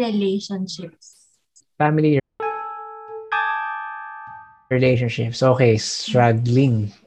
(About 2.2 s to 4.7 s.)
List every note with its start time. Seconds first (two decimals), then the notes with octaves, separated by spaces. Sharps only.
2.40 A4 G#5
3.32 G#5 A5 D6 D#6 G6 G#6